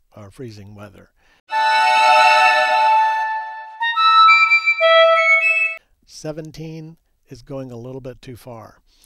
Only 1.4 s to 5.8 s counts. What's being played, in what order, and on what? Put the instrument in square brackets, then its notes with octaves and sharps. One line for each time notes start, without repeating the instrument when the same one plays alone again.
[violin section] D#5 F#5 E6 [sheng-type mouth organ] A5
[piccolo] A#5
E6
D7
D7
E5
C#7
E7